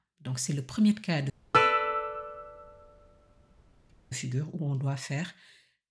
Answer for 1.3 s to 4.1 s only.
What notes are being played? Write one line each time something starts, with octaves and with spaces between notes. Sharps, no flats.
A4 B4 D5 E6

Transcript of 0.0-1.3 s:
Donc c'est le premier cas de